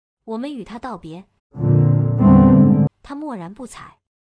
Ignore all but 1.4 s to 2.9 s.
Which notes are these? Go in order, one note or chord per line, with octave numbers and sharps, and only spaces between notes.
F2 A#2 D3
E2 D3 G3 A3 B3 C4
G#2 D3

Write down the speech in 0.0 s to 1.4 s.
我们与他道别，